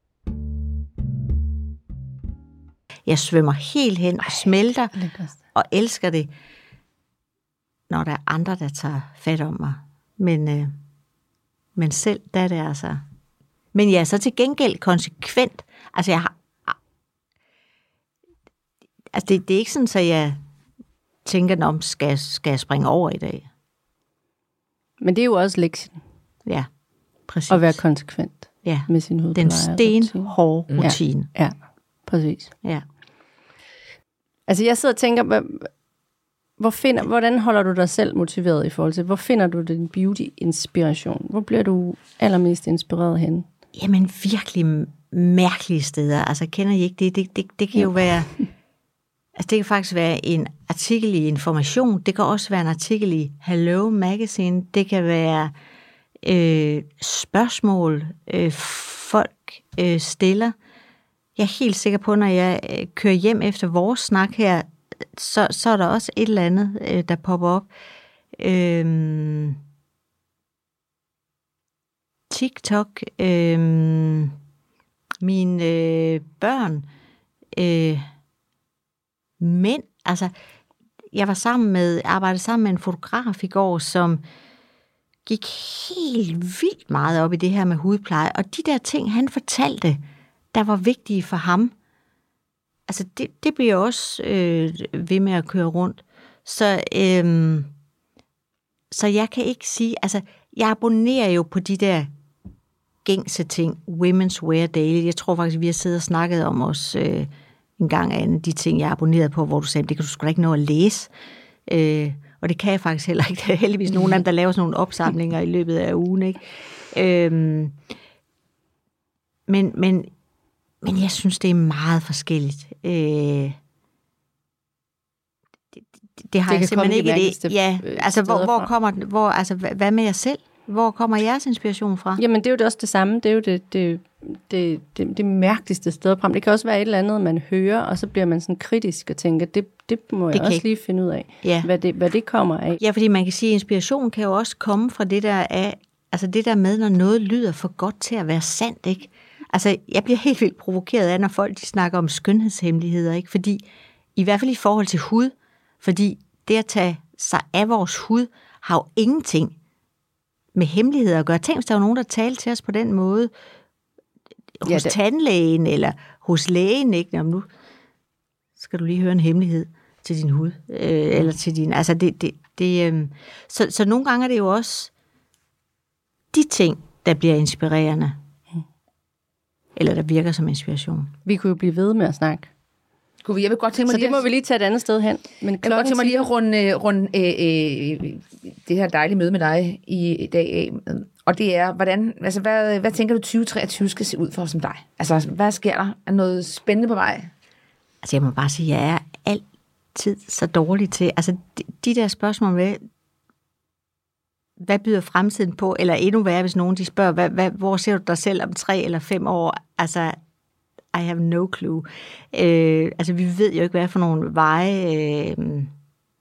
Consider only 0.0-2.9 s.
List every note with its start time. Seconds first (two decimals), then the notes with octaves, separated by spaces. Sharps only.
0.27 D2
0.98 C2 A2
1.29 D2
1.90 C2
2.24 D#2 C#4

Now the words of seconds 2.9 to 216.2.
jeg svømmer helt hen og smelter, og elsker det, når der er andre, der tager fat om mig. Men, øh, men selv, der er det altså... Men jeg er så til gengæld konsekvent. Altså, jeg har... Altså, det, det er ikke sådan, at jeg tænker, om skal, skal jeg springe over i dag? Men det er jo også lektien, Ja, præcis. at være konsekvent ja. med sin hudpleje. Den stenhårde rutine. Ja, præcis. Ja. Altså jeg sidder og tænker, hvad, hvor finder, hvordan holder du dig selv motiveret i forhold til, hvor finder du din beauty-inspiration? Hvor bliver du allermest inspireret hen? jamen virkelig mærkelige steder. Altså kender I ikke det? Det, det, det kan jo være... Altså det kan faktisk være en artikel i Information, det kan også være en artikel i Hello Magazine, det kan være øh, spørgsmål, øh, folk øh, stiller. Jeg er helt sikker på, når jeg øh, kører hjem efter vores snak her, så, så er der også et eller andet, øh, der popper op. Øh, TikTok, øh, mine øh, børn, øh, mænd, altså jeg var sammen med, arbejdede sammen med en fotograf i går, som gik helt vildt meget op i det her med hudpleje, og de der ting, han fortalte, der var vigtige for ham, altså det, det bliver også øh, ved med at køre rundt. Så, øh, så jeg kan ikke sige, altså jeg abonnerer jo på de der gængse ting, Women's Wear Daily. Jeg tror faktisk, vi har siddet og snakket om os øh, en gang af de ting, jeg abonnerede på, hvor du sagde, det kan du sgu da ikke nå at læse. Øh, og det kan jeg faktisk heller ikke. Der er heldigvis nogle af dem, der laver sådan nogle opsamlinger i løbet af ugen. Ikke? Øh, men, men, men jeg synes, det er meget forskelligt. Øh, det, det, det har Det jeg simpelthen ikke det. Ja, altså hvor, hvor kommer den- hvor, altså hvad hvad med jer selv? Hvor kommer jeres inspiration fra? Jamen, det er jo også det samme. Det er jo det, det, det, det, det mærkeligste sted frem. Det kan også være et eller andet, man hører, og så bliver man sådan kritisk og tænker, det, det må jeg Det kan også ikke- lige finde ud af, Ja. hvad, det, hvad det kommer af. Ja, fordi man kan sige, at inspiration kan jo også komme fra det der af, altså det der med, når noget lyder for godt til at være sandt, ikke? Altså, jeg bliver helt vildt provokeret af, når folk de snakker om skønhedshemmeligheder, ikke? Fordi, i hvert fald i forhold til hud, fordi det at tage sig af vores hud, har jo ingenting med hemmeligheder at gøre. Tænk, hvis der var nogen, der talte til os på den måde, hos Ja, det- tandlægen eller hos lægen, ikke? Jamen, nu skal du lige høre en hemmelighed til din hud, øh, eller til din, altså det, det, det øh, så, så nogle gange er det jo også de ting, der bliver inspirerende, eller der virker som inspiration. Vi kunne jo blive ved med at snakke. Vi, jeg vil godt tænke mig Så lige det må at- vi lige tage et andet sted hen. Men Jeg kunne godt tænke mig lige at runde, øh, runde øh, øh, det her dejlige møde med dig i, i dag af. Og det er, hvordan, altså, hvad, hvad tænker du 2023 skal se ud for som dig? Altså, hvad sker der? Er noget spændende på vej? Altså jeg må bare sige, jeg er altid så dårlig til, altså de, de der spørgsmål med, hvad byder fremtiden på, eller endnu værre, hvis nogen de spørger, hvad, hvad, hvor ser du dig selv om tre eller fem år? Altså, i have no clue. Øh, altså, vi ved jo ikke, hvad for nogle veje, øh,